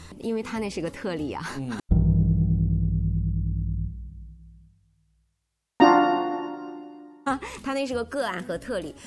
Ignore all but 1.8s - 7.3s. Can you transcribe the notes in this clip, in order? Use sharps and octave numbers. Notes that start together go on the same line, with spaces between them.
A#1 G2 D#3 E3
D4 F4 F#4 A#5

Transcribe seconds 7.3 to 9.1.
他那是个个案和特例。